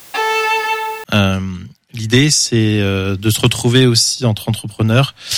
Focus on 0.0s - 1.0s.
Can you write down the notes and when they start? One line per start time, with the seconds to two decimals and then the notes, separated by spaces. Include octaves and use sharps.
0.14 A4